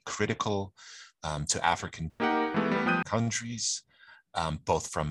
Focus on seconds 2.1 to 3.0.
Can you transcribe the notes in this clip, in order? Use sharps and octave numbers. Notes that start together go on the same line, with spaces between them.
A#3 D#4 G4 A#4 F#5
E3 G#3 A3 B3
G3 B3
F3 G5 D#6 F#6 G6 D#7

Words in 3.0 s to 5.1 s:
countries, um, both from